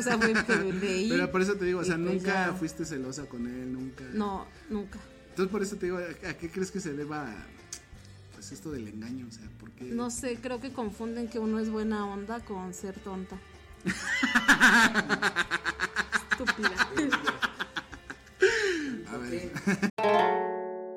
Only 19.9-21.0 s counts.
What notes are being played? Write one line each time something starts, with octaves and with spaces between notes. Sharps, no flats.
A3
G#3
A3
F4
F#3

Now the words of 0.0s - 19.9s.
sea, fue que leí. Pero por eso te digo, o sea, pues nunca ya. fuiste celosa con él, nunca. No, nunca. Entonces por eso te digo, ¿a qué crees que se deba pues esto del engaño? O sea, ¿por qué? No sé, creo que confunden que uno es buena onda con ser tonta. Estúpida. A ver,